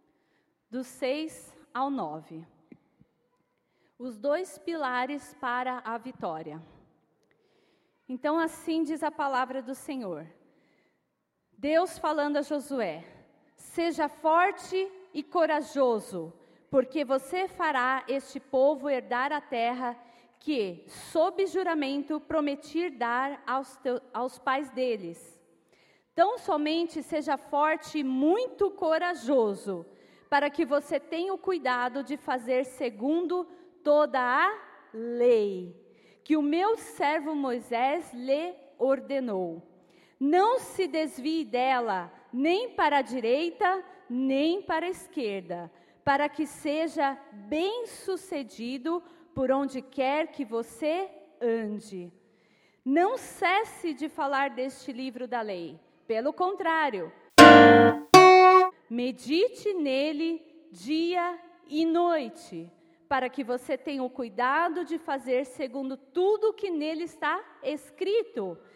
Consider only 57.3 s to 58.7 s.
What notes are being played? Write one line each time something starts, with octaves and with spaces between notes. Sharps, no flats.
G#2 A#3 D4
F#4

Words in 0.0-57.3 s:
dos 6 ao 9. Os dois pilares para a vitória. Então, assim diz a palavra do Senhor. Deus falando a Josué: Seja forte e corajoso, porque você fará este povo herdar a terra que, sob juramento, prometi dar aos, teus, aos pais deles. Tão somente seja forte e muito corajoso, para que você tenha o cuidado de fazer segundo toda a lei que o meu servo Moisés lhe ordenou. Não se desvie dela, nem para a direita, nem para a esquerda, para que seja bem-sucedido por onde quer que você ande. Não cesse de falar deste livro da lei. Pelo contrário,